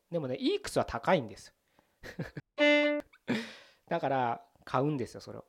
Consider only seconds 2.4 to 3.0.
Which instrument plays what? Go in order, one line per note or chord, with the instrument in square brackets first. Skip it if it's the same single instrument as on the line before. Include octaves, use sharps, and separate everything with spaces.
[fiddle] D4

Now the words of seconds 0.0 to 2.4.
でもねいい靴は高いんです。